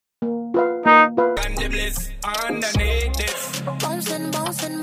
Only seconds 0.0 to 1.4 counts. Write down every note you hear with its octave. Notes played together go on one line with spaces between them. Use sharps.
A#3
F4 B4 F5
A#3 D#4
F4 B4 F5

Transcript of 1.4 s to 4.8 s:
and the bliss. Underneath this. Bouncing, bouncing,